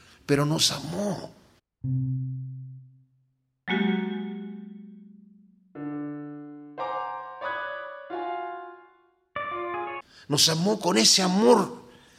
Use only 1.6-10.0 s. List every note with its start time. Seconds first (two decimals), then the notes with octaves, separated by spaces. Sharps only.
1.84 C3
3.68 F#3 G#3 A#3 F#4 G4
5.75 D3
6.78 C5 F#5 G#5 A#5 D6
7.41 C#5 D5 B5 D#6 F#6 G#6
8.10 F4 F#4 F5 G#5
9.36 D5
9.51 F4
9.74 G#4
9.87 C#5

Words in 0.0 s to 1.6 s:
Pero nos amó.